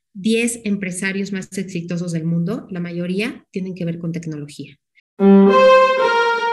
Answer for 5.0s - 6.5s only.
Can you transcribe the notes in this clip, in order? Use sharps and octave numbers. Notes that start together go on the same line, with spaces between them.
G3
C5
A#4